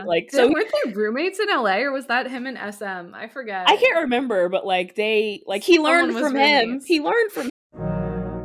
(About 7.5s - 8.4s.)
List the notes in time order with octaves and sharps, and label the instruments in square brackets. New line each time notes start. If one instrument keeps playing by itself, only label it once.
[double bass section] A#1 D#3 F#3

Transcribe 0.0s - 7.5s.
like So weren't they roommates in LA or was that him and SM? I forget. i can't remember but like they like he Someone learned from him he learned from